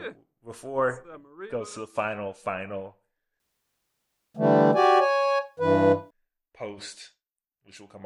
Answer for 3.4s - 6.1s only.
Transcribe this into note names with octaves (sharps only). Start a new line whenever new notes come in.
D3 E3 G3 A3
F#4 G4 D5 G#5
C#5 G#5
G2 E3 B4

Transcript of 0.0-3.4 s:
yeah. before goes to the final final